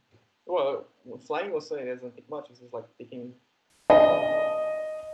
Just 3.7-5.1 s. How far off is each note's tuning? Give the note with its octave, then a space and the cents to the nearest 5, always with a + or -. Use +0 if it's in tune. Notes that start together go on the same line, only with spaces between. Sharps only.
D#5 -5